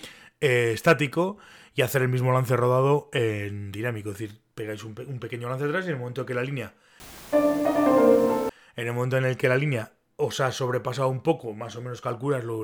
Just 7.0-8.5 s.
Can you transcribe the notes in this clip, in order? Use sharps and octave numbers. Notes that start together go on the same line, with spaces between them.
D4 D5
D#4 D#5
D4 D5
C4 C5
A#3 A#4
A4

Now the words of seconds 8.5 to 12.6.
en el momento en el que la línea os ha sobrepasado un poco, más o menos calculas